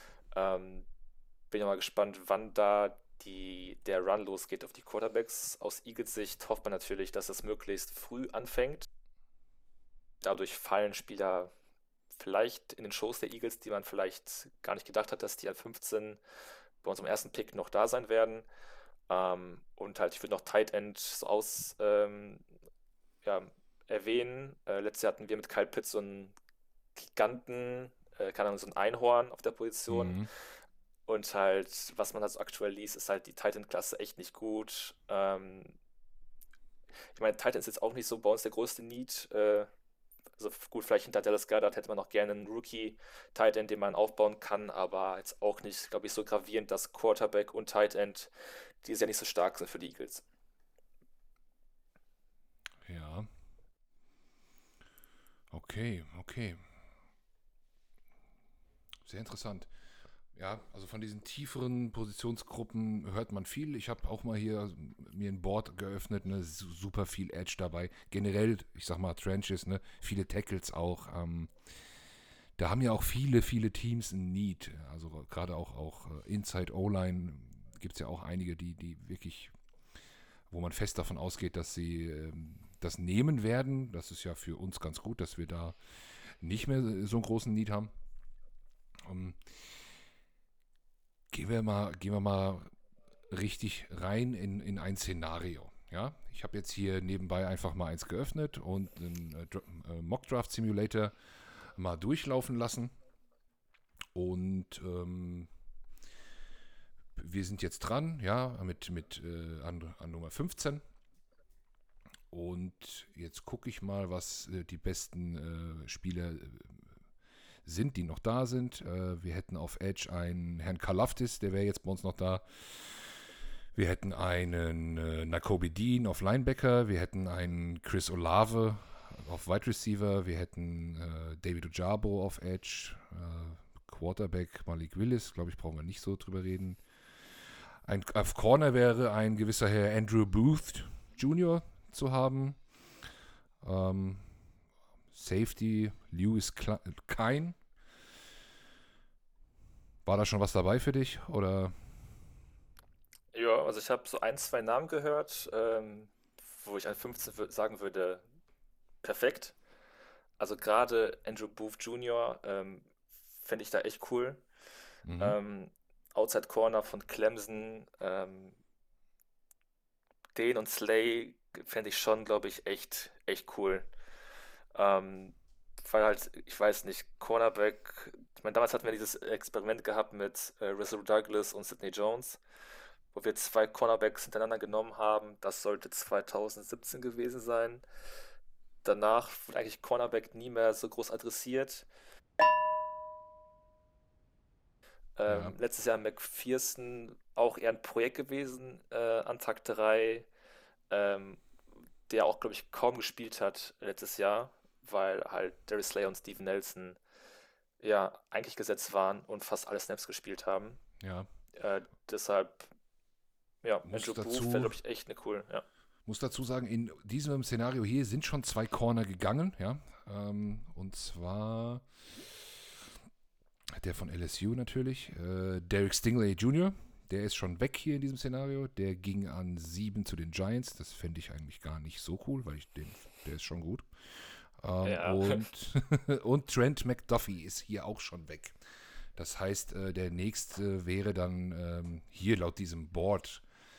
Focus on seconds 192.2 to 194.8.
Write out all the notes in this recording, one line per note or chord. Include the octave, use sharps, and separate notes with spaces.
D#5 B5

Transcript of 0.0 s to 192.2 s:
Ähm, bin ja mal gespannt, wann da die, der Run losgeht auf die Quarterbacks. Aus Eagles Sicht hofft man natürlich, dass es möglichst früh anfängt. Dadurch fallen Spieler vielleicht in den Shows der Eagles, die man vielleicht gar nicht gedacht hat, dass die an 15 bei unserem ersten Pick noch da sein werden. Ähm, und halt, ich würde noch Tight End so aus, ähm, ja, erwähnen. Äh, letztes Jahr hatten wir mit Kyle Pitts so einen Giganten, äh, keine Ahnung, so ein Einhorn auf der Position. Mhm. Und halt, was man halt so aktuell liest, ist halt die Titan-Klasse echt nicht gut. Ähm, ich meine, Titan ist jetzt auch nicht so bei uns der größte Need. Äh, also gut, vielleicht hinter Dallas Goddard hätte man noch gerne einen Rookie-Tight den man aufbauen kann, aber jetzt auch nicht, glaube ich, so gravierend, dass Quarterback und Tight End, die sehr nicht so stark sind für die Eagles. Ja, Okay, okay. Sehr interessant. Ja, also von diesen tieferen Positionsgruppen hört man viel. Ich habe auch mal hier mir ein Board geöffnet, ne, super viel Edge dabei. Generell, ich sag mal, Trenches, ne, viele Tackles auch. Ähm, da haben ja auch viele, viele Teams ein Need. Also gerade auch, auch äh, Inside O-Line gibt es ja auch einige, die, die wirklich, wo man fest davon ausgeht, dass sie ähm, das nehmen werden. Das ist ja für uns ganz gut, dass wir da nicht mehr so einen großen Need haben. Um, ähm, gehen wir mal, gehen wir mal richtig rein in, in ein Szenario. Ja, ich habe jetzt hier nebenbei einfach mal eins geöffnet und einen äh, äh Mock Draft Simulator mal durchlaufen lassen. Und ähm, wir sind jetzt dran, ja, mit, mit äh, an, an, Nummer 15. Und jetzt gucke ich mal, was äh, die besten äh, Spieler äh, sind, die noch da sind. Äh, wir hätten auf Edge einen Herrn Kalaftis, der wäre jetzt bei uns noch da. Wir hätten einen äh, Nakobe Dean auf Linebacker. Wir hätten einen Chris Olave auf Wide Receiver. Wir hätten David Ojabo auf Edge. Quarterback Malik Willis, glaube ich, brauchen wir nicht so drüber reden. Ein, auf Corner wäre ein gewisser Herr Andrew Booth Jr. zu haben. Ähm, Safety Lewis Kine. War da schon was dabei für dich? Oder? Ja, also ich habe so ein, zwei Namen gehört, ähm, wo ich an 15 sagen würde, perfekt. Also gerade Andrew Booth Jr. Ähm, fände ich da echt cool. Mhm. Ähm, Outside Corner von Clemson, ähm, den und Slay fände ich schon, glaube ich, echt, echt cool. Ähm, weil halt, ich weiß nicht, Cornerback, ich meine, damals hatten wir dieses Experiment gehabt mit äh, Russell Douglas und Sidney Jones, wo wir zwei Cornerbacks hintereinander genommen haben. Das sollte 2017 gewesen sein. Danach wurde eigentlich Cornerback nie mehr so groß adressiert.